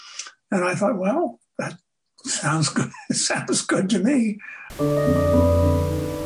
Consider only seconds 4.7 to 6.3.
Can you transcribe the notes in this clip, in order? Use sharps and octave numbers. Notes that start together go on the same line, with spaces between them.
D3 D5
D#5
F2
D5
F2 B4
D3
D#4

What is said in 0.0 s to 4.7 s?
And I thought, Well, that sounds good. Sounds good to me.